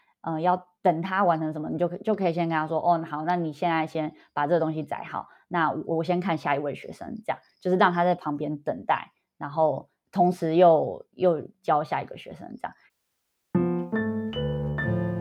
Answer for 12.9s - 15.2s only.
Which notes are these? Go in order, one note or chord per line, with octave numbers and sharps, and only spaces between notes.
F3 B3
G#2 A3 A6
D2 B4 F#7
A2 F3 A6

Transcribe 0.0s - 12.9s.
嗯、要。等他完成什么，你就可就可以先跟他说，哦，好，那你现在先把这个东西载好，那我先看下一位学生，这样就是让他在旁边等待，然后同时又又教下一个学生，这样